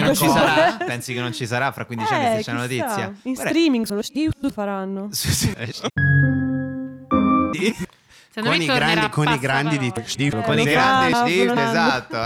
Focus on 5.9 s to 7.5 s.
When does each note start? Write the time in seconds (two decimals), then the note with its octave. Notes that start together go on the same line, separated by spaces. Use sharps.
5.97 F#2 C#3 G#6
6.23 C4
7.11 F2 G#3 C4 D#4 D6